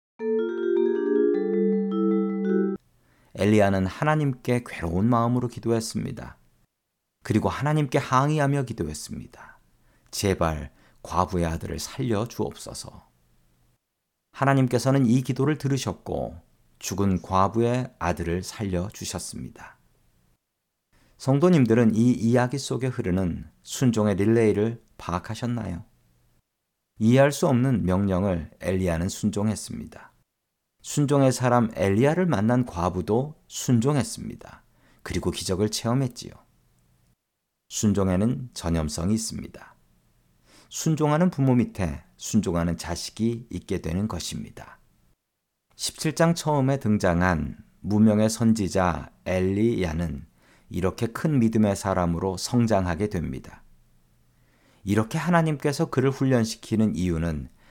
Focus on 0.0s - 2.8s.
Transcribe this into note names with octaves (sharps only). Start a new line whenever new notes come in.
A#3 A4
F4
G4
F4
G4
A#3 G4
G#4
D4 G4
G#4
F4
G3 A4
G3
G3
E4
G3
G3
F#4
E4 G4